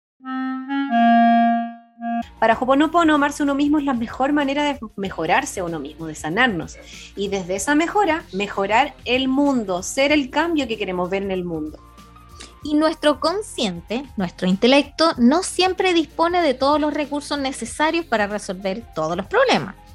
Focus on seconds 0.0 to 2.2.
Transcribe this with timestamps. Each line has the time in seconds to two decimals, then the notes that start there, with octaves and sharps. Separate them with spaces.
0.23 C4
0.67 C#4
0.89 A#3
1.99 A#3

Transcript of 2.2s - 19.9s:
Para Hoponopono, amarse uno mismo es la mejor manera de mejorarse a uno mismo, de sanarnos. Y desde esa mejora, mejorar el mundo, ser el cambio que queremos ver en el mundo. Y nuestro consciente, nuestro intelecto, no siempre dispone de todos los recursos necesarios para resolver todos los problemas,